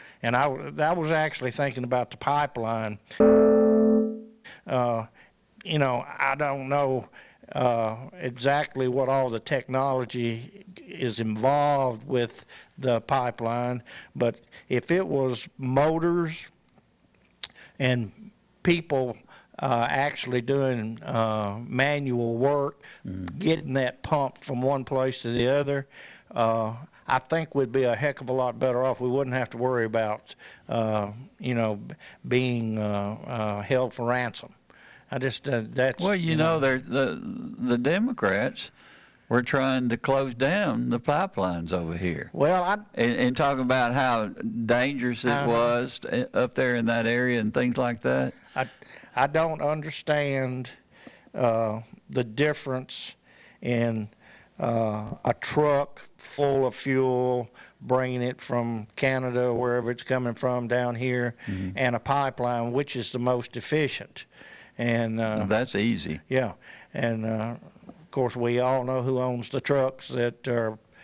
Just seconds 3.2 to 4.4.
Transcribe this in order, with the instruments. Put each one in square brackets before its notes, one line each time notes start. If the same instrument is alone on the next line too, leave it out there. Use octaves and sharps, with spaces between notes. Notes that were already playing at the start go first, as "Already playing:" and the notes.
Already playing: [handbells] A3 C4 A4 D5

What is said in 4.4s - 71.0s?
Uh, you know, I don't know uh, exactly what all the technology is involved with the pipeline, but if it was motors and people uh, actually doing uh, manual work, getting that pump from one place to the other, uh, I think we'd be a heck of a lot better off. We wouldn't have to worry about, uh, you know, being uh, uh, held for ransom. I just uh, that's Well, you, know, they're, the the Democrats were trying to close down the pipelines over here, Well, I and, and talking about how dangerous it Uh-huh. was up there in that area and things like that. I I don't understand uh, the difference in uh, a truck full of fuel, bringing it from Canada, wherever it's coming from, down here, and a pipeline, which is the most efficient. And uh, That's easy. yeah, and uh, of course we all know who owns the trucks that are